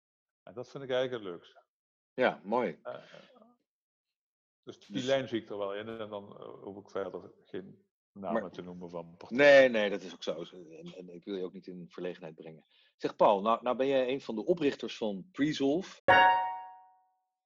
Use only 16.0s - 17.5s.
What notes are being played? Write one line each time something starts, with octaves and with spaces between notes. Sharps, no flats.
C#5 F#5 A#5